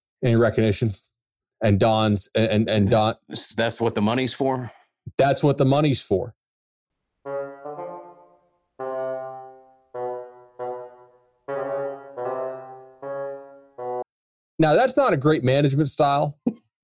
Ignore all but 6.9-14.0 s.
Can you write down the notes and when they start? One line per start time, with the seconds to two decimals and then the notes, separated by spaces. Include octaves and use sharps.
7.26 C#3
7.65 D3
7.77 F3
8.80 C3
9.94 B2
10.59 B2
11.48 C#3
11.57 C3
11.64 C#3
12.17 B2
12.25 C3
13.02 C#3
13.78 B2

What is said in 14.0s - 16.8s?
Now that's not a great management style,